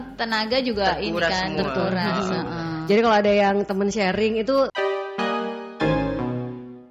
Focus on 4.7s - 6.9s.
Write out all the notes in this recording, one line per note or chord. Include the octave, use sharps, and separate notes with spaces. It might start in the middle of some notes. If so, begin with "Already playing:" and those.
G4 D5 D#5 G5 B5
G3 A#3 D#5 G#5 D#6 F#6
A1 D#3 C#4 C5 G#5 A6
B2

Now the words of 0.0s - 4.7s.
tenaga juga ini kan semua. terkuras. Hmm. Jadi kalau ada yang temen sharing itu